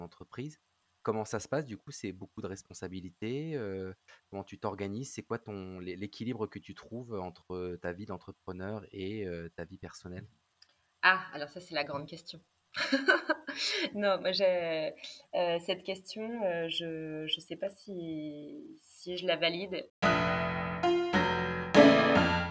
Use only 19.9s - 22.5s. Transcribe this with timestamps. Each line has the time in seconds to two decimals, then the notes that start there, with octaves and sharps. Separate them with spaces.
20.02 F1 A#1 E5 D#6 F#6
20.83 F4
21.13 F1 F#3 G6 A#6
21.75 A1 C#3 A3 A#3 D5 E5
22.15 F2 F6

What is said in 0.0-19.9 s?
entreprise. Comment ça se passe? Du coup? C'est beaucoup de responsabilités, comment tu t'organises? C'est quoi ton l'équilibre que tu trouves entre, ta vie d'entrepreneur et ta vie personnelle? Ah, alors ça, c'est la grande question. Non, moi j'ai euh, cette question, euh, je ne sais pas si, si je la valide,